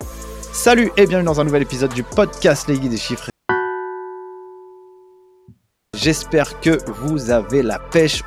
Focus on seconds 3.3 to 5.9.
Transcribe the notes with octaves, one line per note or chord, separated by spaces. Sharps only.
F#4 A5 B5 F#6 G6